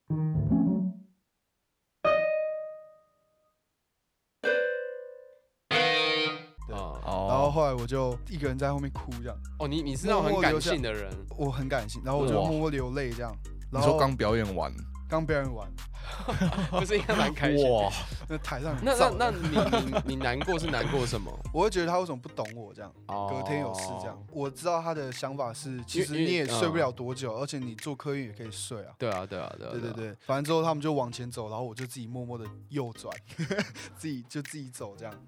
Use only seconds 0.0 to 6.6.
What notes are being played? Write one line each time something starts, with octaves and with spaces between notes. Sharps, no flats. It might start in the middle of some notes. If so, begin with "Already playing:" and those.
D#3
G#1 D2
F3 A3 C4 C#4
F#3 A3
D#5
B4 C5 D5
D#3 B4 F5 F#5